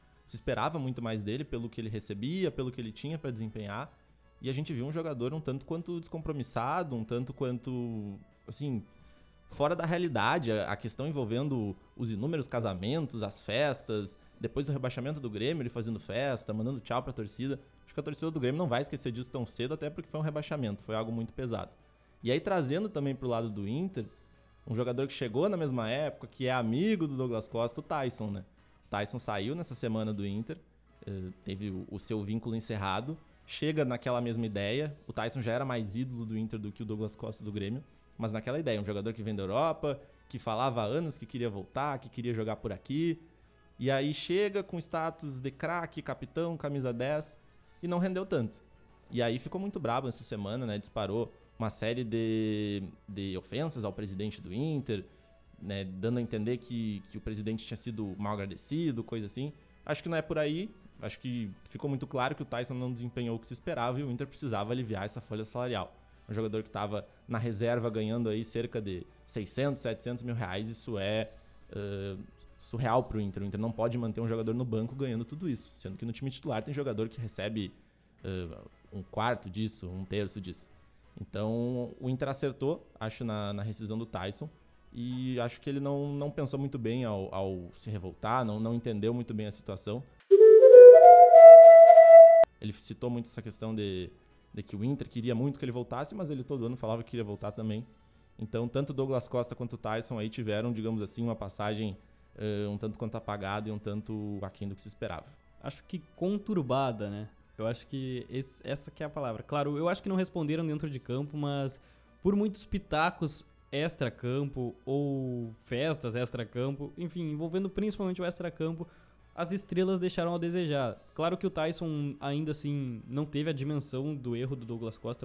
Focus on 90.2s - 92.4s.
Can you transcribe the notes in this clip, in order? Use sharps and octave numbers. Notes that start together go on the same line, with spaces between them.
G4
A4
C5
B4
E5
F5
E5
E5
F5
E5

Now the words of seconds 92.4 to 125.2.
Ele citou muito essa questão de, de que o Inter queria muito que ele voltasse, mas ele todo ano falava que queria voltar também. Então, tanto Douglas Costa quanto o Tyson aí tiveram, digamos assim, uma passagem uh, um tanto quanto apagada e um tanto aquém do que se esperava. Acho que conturbada, né? Eu acho que esse, essa que é a palavra. Claro, eu acho que não responderam dentro de campo, mas por muitos pitacos extra-campo ou festas extra-campo, enfim, envolvendo principalmente o extra-campo, as estrelas deixaram a desejar. Claro que o Tyson ainda assim não teve a dimensão do erro do Douglas Costa,